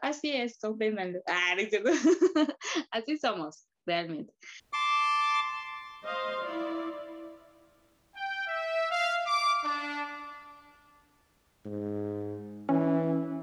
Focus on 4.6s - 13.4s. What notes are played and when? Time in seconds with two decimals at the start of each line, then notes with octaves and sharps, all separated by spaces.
4.73 A5 C6 D6 A6
6.04 C5 D#5 F5 C6
6.43 E4 D5
8.15 G5
8.48 E5
8.90 F5
9.26 D6
9.63 D4
11.65 G#2
12.69 E3 C#4